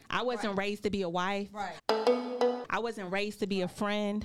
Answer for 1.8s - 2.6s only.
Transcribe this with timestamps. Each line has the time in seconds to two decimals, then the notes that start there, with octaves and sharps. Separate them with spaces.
1.89 A3
2.07 B3
2.41 B3